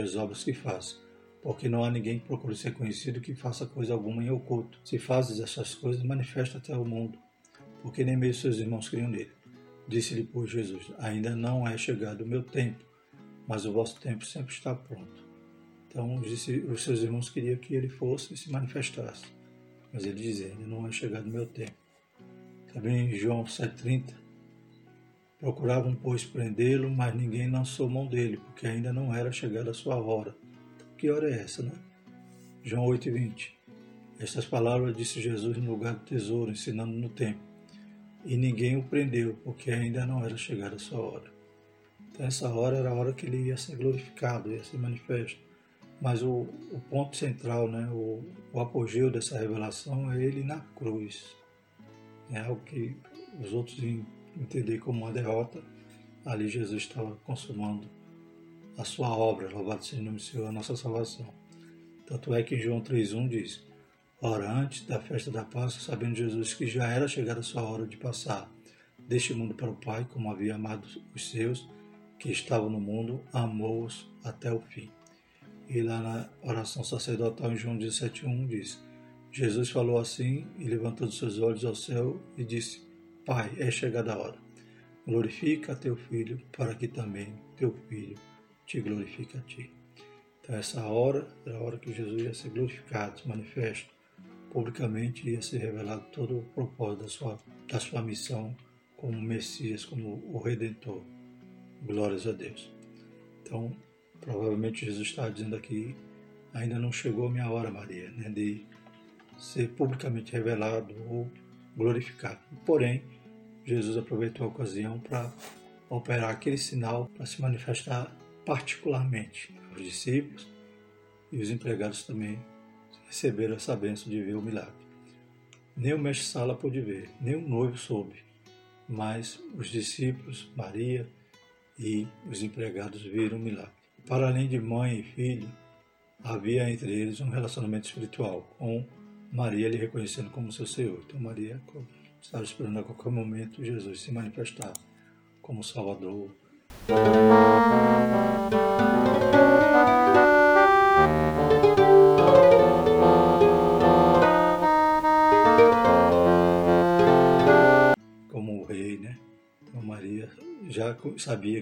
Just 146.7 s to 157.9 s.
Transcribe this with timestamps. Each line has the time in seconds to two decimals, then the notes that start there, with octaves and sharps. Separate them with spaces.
146.89 A2 A#3
146.96 A3
147.05 G#3
147.13 A3
147.29 A#3
147.70 B2
148.12 G3
148.52 G3 A3
148.79 B3
148.92 B2
149.06 C4
149.14 C#4
149.21 C4
149.33 C#4 D4
149.61 D#4
149.73 B3
149.87 E4
150.07 G4
150.14 D4 F#4
150.55 G4
150.96 D#2
151.36 D3
151.50 A4
151.63 G#4
151.77 D3 G4
152.18 F3 G#4
152.27 C#5
152.35 C5
152.43 B4
152.51 A#4
152.58 E2 A4
152.86 A4
153.00 F3
153.40 E2 G#4
153.80 F3 A4
154.14 C5
154.22 D#4 B4
154.62 D#4
155.03 D#4
155.32 G#4
155.44 A#3 A4
155.58 A#4
155.72 B4
155.85 F2 C5
156.12 C5
156.25 F3
156.66 F3
156.99 G#4
157.07 C3 A4
157.39 A4
157.47 D4 G#4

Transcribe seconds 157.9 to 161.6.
como o Rei, né? Então Maria já sabia